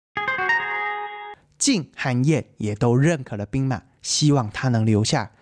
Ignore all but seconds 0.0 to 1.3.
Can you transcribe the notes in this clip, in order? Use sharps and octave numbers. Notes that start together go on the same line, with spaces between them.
G#4
C5
F#4
A#5
G#4